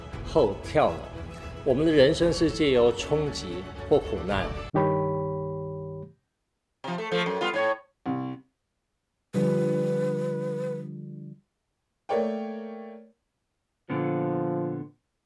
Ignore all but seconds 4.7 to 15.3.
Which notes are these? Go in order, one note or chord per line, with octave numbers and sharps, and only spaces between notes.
C2 G2 D#3 G4 C#5 B5
C3 F3
A3
F3 A3
F#2
G3 B3 F4
A2 C#5
C2
D3 F3 G3 B4
A3 A#3 A#4 C#5 D5 G5
A#2 D3 F3 B3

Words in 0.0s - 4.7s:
后跳呢？我们的人生是借由冲击或苦难